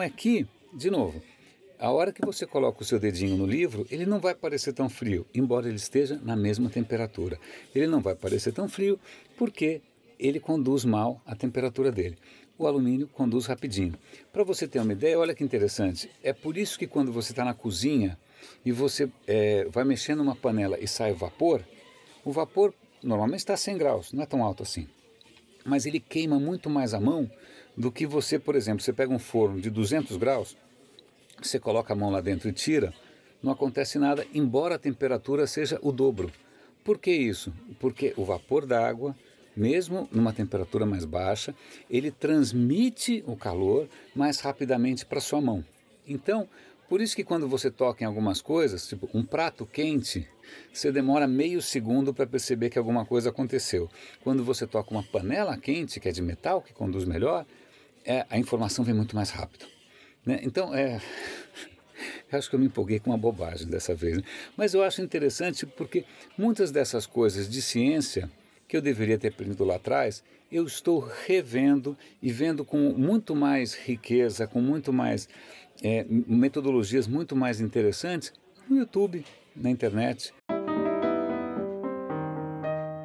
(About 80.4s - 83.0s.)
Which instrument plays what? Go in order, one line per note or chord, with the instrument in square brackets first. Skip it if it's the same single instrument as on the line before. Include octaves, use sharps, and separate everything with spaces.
[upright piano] G3 E4
D#4
G3
E4
B3 E4
B3
G3
C4
D#3
D#3
D#3 D#5